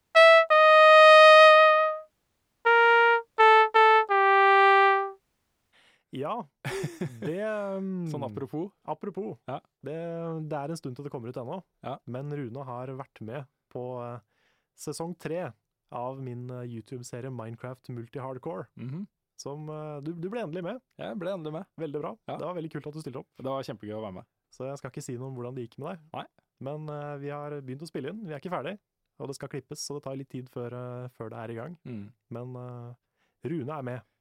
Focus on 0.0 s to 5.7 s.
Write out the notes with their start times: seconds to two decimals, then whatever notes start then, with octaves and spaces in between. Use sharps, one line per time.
0.15 E5
0.51 D#5
2.66 A#4
3.39 A4
3.75 A4
4.11 G4